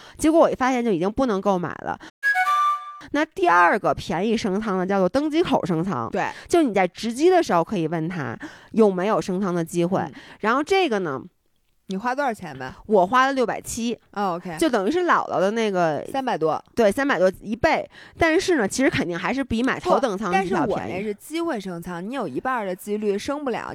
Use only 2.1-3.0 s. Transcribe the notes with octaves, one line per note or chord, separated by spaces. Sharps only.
G#6
F#5
D6